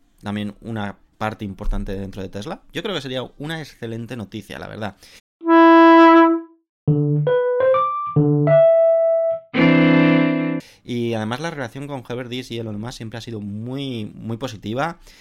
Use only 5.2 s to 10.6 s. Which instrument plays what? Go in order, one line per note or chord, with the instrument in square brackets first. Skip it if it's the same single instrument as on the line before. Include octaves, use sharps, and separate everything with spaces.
[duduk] E4
[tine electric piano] D3
B4
C5
D6
D3
E5
[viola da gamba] E3 C4 D4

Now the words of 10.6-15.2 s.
Y además la relación con Diess y Elon Musk siempre ha sido muy, muy positiva.